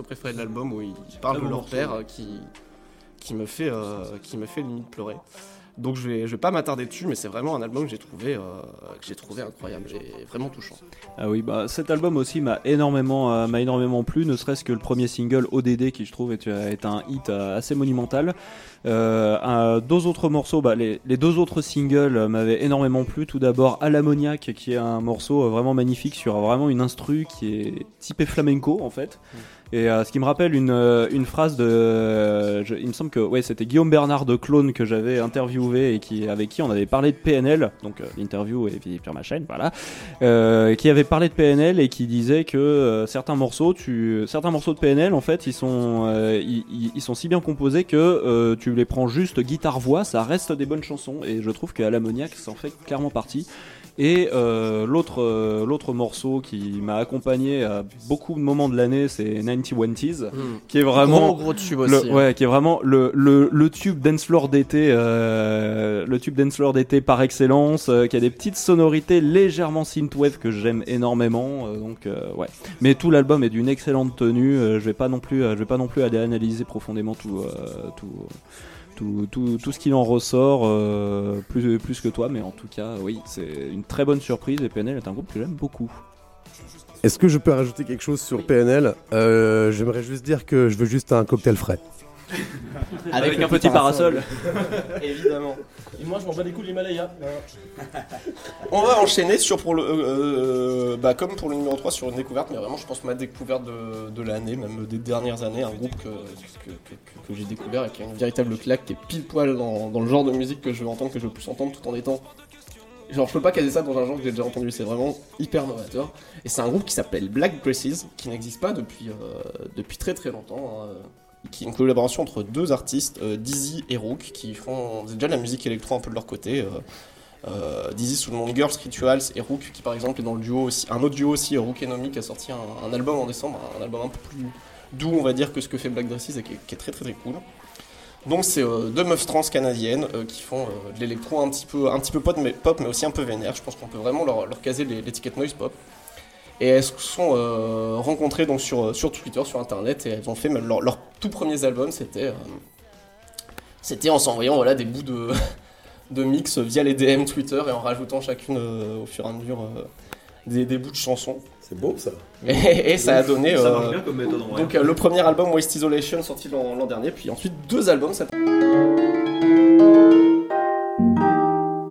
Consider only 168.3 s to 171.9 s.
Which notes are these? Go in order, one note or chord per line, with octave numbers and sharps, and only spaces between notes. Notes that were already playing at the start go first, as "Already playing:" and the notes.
E4
G#4
C#4
D3
F4
E4
G#5
E3
C5
G#3
A4
A#4
F4 G4 D#5
G2 F#3 A#3
E3 D#4 G4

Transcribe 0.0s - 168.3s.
préféré de l'album où ils parlent de leur père euh, qui, qui me fait euh, qui me fait limite pleurer. Donc je vais je vais pas m'attarder dessus, mais c'est vraiment un album que j'ai trouvé euh, que j'ai trouvé incroyable, vraiment touchant. Ah oui, bah cet album aussi m'a énormément, euh, m'a énormément plu, ne serait-ce que le premier single ODD qui je trouve est, euh, est un hit assez monumental. Euh, deux autres morceaux, bah, les, les deux autres singles m'avaient énormément plu. Tout d'abord À l'ammoniaque qui est un morceau vraiment magnifique sur vraiment une instru qui est typé flamenco en fait. Et euh, ce qui me rappelle une, euh, une phrase de, euh, je- il me semble que ouais c'était Guillaume Bernard de Clone que j'avais interviewé et qui avec qui on avait parlé de PNL, donc euh, l'interview est visible sur ma chaîne, voilà, euh, qui avait parlé de PNL et qui disait que certains morceaux, tu, certains morceaux de PNL en fait ils sont, ils, ils- sont si bien composés que tu les prends juste guitare voix, ça reste des bonnes chansons. Et je trouve qu'à l'ammoniaque ça fait clairement partie. Et euh, l'autre euh, l'autre morceau qui m'a accompagné à beaucoup de moments de l'année, c'est 90 Mm. qui est vraiment Gros, gros tube le- aussi, hein. ouais, qui est vraiment le le, le tube dance floor d'été, euh, le tube dance floor d'été par excellence, euh, qui a des petites sonorités légèrement synthwave que j'aime énormément. euh, donc euh, ouais, mais tout l'album est d'une excellente tenue. euh, je vais pas non plus, euh, je vais pas non plus aller analyser profondément tout euh, tout. Tout, tout, tout ce qu'il en ressort euh, plus, plus que toi, mais en tout cas, oui, c'est une très bonne surprise et PNL est un groupe que j'aime beaucoup. Est-ce que je peux rajouter quelque chose sur PNL Euh, J'aimerais juste dire que je veux juste un cocktail frais. Avec un petit parasol. Évidemment. Et moi, je m'en bats les couilles de l'Himalaya. On va enchaîner sur pour le euh, euh, bah, comme pour le numéro 3 sur une découverte, mais vraiment je pense ma découverte de, l'année, même des dernières années, un groupe que, j'ai découvert et qui a une véritable claque, qui est pile poil dans, le genre de musique que je veux entendre, que je veux plus entendre tout en étant. Genre je peux pas caser ça dans un genre que j'ai déjà entendu, c'est vraiment hyper novateur. Et c'est un groupe qui s'appelle Black Dresses, qui n'existe pas depuis, euh, très très longtemps. hein, qui est une collaboration entre deux artistes, euh, Dizzy et Rook, qui font déjà de la musique électro un peu de leur côté. euh, euh, Dizzy sous le nom de Girls Rituals et Rook qui par exemple est dans le duo aussi, un autre duo aussi, Rook et Nomi qui a sorti un, album en décembre, un album un peu plus doux on va dire que ce que fait Black Dresses et qui est, très très très cool. Donc c'est deux meufs trans canadiennes qui font de l'électro un petit peu un petit peu pop mais, pop, mais aussi un peu vénère. Je pense qu'on peut vraiment leur, caser l'étiquette noise pop. Et elles se sont euh, rencontrées donc sur, sur Twitter, sur internet et elles ont fait même leur, leurs tout premiers albums, c'était euh, c'était en s'envoyant voilà des bouts de de mix via les DM Twitter et en rajoutant chacune euh, au fur et à mesure euh, des, des bouts de chansons. C'est beau ça. Et, et ça a donné Ça euh, marche bien comme méthode, en vrai. donc euh, le premier album Waste Isolation sorti l'an dernier, puis ensuite deux albums cette